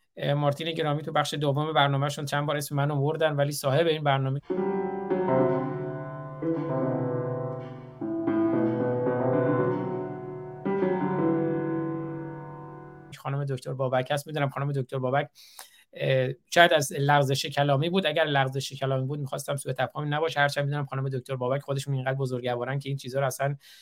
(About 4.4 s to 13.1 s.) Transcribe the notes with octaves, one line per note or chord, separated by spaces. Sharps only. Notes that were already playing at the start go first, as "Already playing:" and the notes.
F#3
G3
F#3
C3
D3
E3
D3
C3
B2
A2
A2
B2
B2
B2
C3
D3
D3
F#3
G3
F#3
D3
E3